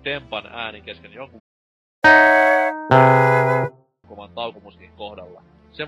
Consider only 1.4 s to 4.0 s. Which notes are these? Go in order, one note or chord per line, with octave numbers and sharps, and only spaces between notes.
D#4 C#5 E5 F#5
C3 G#4 B4